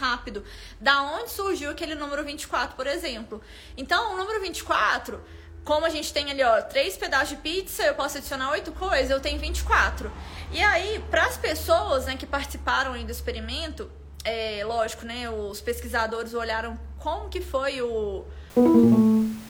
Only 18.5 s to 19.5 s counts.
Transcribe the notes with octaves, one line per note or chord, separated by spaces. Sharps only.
B3
E4
A#3
A#2
A3